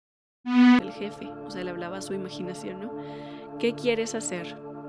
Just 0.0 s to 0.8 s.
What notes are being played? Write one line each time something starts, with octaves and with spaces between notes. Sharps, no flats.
B3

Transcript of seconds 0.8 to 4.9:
el jefe. O sea, le hablaba a su imaginación, ¿no? ¿Qué quieres hacer?